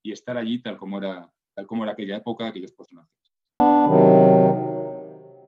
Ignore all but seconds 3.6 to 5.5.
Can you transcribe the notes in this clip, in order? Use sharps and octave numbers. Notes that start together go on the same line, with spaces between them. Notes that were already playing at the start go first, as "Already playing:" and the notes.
Already playing: B3 D4
C3 D#3 F#3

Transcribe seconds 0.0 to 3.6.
y estar allí tal como era, tal como era aquella época, aquellos personajes.